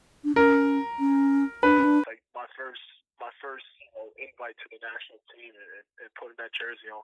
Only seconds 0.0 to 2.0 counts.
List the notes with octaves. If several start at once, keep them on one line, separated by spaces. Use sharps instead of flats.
D4
C#4 A#4
C#4
D4 B4
C#4
D4